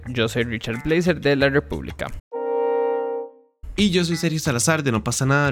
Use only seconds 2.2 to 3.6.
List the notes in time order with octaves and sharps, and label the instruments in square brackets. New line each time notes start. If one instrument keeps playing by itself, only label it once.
[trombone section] C4 D4 A#4